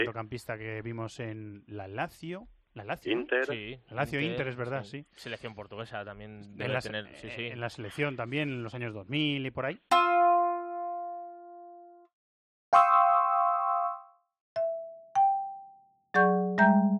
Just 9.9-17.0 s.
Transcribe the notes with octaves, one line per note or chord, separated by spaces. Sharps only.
F4 E6
F5 G5 C6 C#6 D#6 E6
E5
G5
F#3 G#4 D5 F#5 C#6 G6
G3 G#3 E5 G5 A#5 G6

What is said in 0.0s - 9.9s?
centrocampista que vimos en la Lazio. ¿La Lazio? Inter. Sí, La Lazio Inter, es verdad, sí. Selección portuguesa también en debe la, tener. Sí, sí. en la selección también en los años 2000 y por ahí.